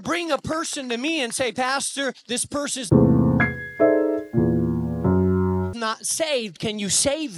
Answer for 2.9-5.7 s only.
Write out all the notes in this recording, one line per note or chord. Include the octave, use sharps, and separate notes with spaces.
E2 G#2 C3 A3 A#3 C4
G#6 C7
D#4 G#4 A4 C5 D5 E5
E2 A#2
F#2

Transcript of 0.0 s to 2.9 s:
bring a person to me and say, Pastor, this person's